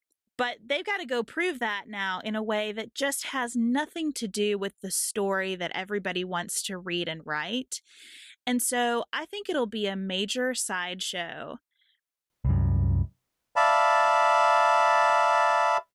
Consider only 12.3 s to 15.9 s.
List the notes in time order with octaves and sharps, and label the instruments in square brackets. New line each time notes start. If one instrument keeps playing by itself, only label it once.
[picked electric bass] C2 F#2
[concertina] D5 E5 F5 A5 B5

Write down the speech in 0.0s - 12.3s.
But they've got to go prove that now in a way that just has nothing to do with the story that everybody wants to read and write. And so I think it'll be a major sideshow